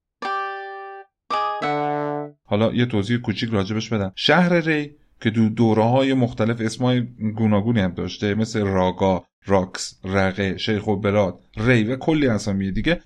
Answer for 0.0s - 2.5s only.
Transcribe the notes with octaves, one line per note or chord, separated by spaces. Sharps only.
G4 D5
G#4 D#5 D6
D3 E5 F#5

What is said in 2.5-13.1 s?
حالا یه توضیح کوچیک راجبش بدم. شهر ری که دو دوره های مختلف اسمای گوناگونی هم داشته مثل راگا راکس رقه شیخ و بلاد ری و کلی اسامی دیگه